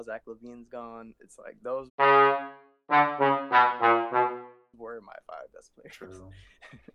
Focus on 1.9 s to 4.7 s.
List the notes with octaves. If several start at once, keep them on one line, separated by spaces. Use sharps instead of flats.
C#3
D3
C#3
B2
A#2
B2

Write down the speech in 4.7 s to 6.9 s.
were my five best players. True.